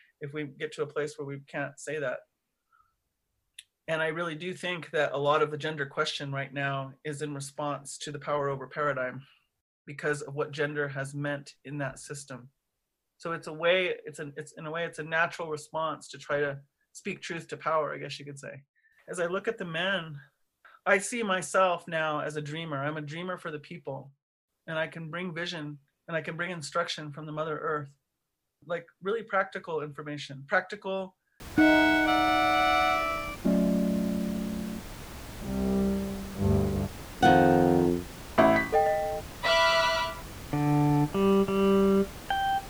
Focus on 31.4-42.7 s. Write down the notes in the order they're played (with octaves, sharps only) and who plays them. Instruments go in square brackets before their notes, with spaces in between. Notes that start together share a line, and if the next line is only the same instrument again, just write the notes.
[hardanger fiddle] G#3 E5 [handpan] D#4 [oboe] F#5
[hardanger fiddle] D5 [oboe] E5 [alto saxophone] F#5
[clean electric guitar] F#3 A3 C#4 F4 D5 D#5
[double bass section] C2 G3
D2 G2
[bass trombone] F2 [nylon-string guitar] D#3 F3 F#5
[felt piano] A1 E4
B6
[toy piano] A4 D#5 G5
D#5
[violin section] E5 B5 D6 F6 F#6
[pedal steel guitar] D3
G3
G3
G5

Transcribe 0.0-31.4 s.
if we get to a place where we can't say that and i really do think that a lot of the gender question right now is in response to the power over paradigm because of what gender has meant in that system. So it's a way it's an it's in a way it's a natural response to try to speak truth to power i guess you could say. As i look at the men I see myself now as a dreamer. I'm a dreamer for the people, and I can bring vision and I can bring instruction from the Mother Earth, like really practical information, practical